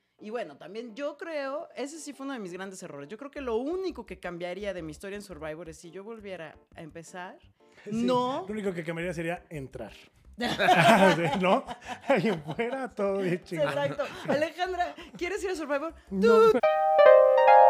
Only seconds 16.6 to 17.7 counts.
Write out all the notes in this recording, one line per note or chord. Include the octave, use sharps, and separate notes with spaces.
D#5 G5
D5
C5 D#5
A#5
F5 G#5